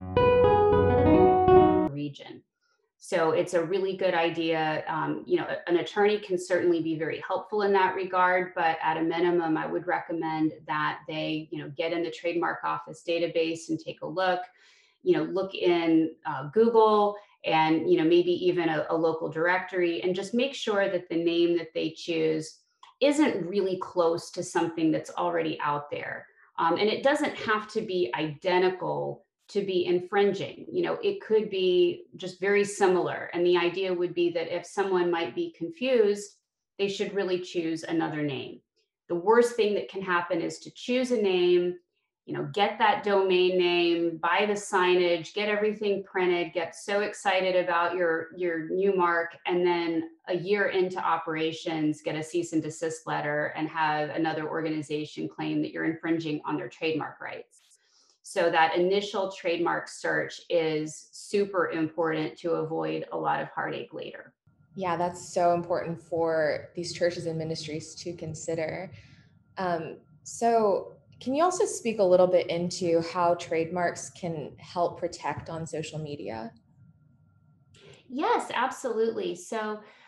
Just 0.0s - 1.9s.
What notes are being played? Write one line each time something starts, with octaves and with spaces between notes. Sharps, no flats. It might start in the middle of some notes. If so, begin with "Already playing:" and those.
Already playing: F#2
B4
F#2
G#4
F#2 B4
B3
C#4
D#4
F#2 F#4
F#4
F#3 D#4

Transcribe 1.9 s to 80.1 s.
region. So it's a really good idea. Um, you know, an attorney can certainly be very helpful in that regard, but at a minimum, I would recommend that they, you know, get in the trademark office database and take a look. You know, look in uh, Google and you know maybe even a, a local directory and just make sure that the name that they choose isn't really close to something that's already out there. Um, and it doesn't have to be identical to be infringing. You know it could be just very similar. And the idea would be that if someone might be confused they should really choose another name. The worst thing that can happen is to choose a name you know get that domain name buy the signage get everything printed get so excited about your your new mark and then a year into operations get a cease and desist letter and have another organization claim that you're infringing on their trademark rights. So that initial trademark search is super important to avoid a lot of heartache later. Yeah that's so important for these churches and ministries to consider. Um, so can you also speak a little bit into how trademarks can help protect on social media? Yes, absolutely. So,